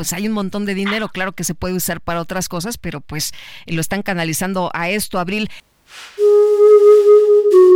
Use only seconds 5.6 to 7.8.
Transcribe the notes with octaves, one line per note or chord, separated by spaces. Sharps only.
G#4
F#4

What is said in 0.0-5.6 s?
Pues hay un montón de dinero, claro que se puede usar para otras cosas, pero pues lo están canalizando a esto, Abril.